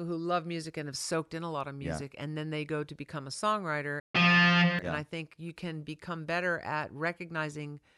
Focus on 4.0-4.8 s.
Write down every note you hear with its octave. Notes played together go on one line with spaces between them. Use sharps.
F3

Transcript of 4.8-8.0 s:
And I think you can become better at recognizing